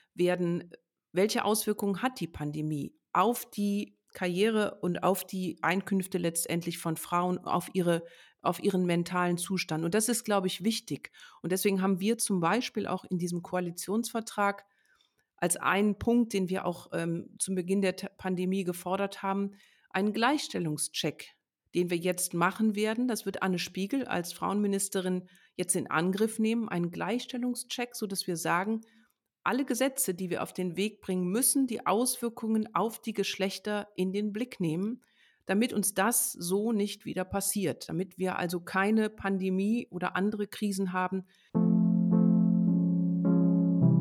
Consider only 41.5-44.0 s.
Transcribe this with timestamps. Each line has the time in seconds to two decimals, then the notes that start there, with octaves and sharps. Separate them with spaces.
41.55 F3 A3 C4
42.12 F3 A3 C4
42.67 F3 G#3 C#4
43.25 F3 G#3 C#4
43.81 C3 E3 G3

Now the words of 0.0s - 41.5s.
werden, welche Auswirkungen hat die Pandemie auf die Karriere und auf die Einkünfte letztendlich von Frauen, auf ihre, auf ihren mentalen Zustand. Und das ist, glaube ich, wichtig. Und deswegen haben wir zum Beispiel auch in diesem Koalitionsvertrag als einen Punkt, den wir auch ähm, zum Beginn der Pandemie gefordert haben, einen Gleichstellungscheck den wir jetzt machen werden. Das wird Anne Spiegel als Frauenministerin jetzt in Angriff nehmen, einen Gleichstellungscheck, so dass wir sagen, alle Gesetze, die wir auf den Weg bringen, müssen die Auswirkungen auf die Geschlechter in den Blick nehmen, damit uns das so nicht wieder passiert, damit wir also keine Pandemie oder andere Krisen haben,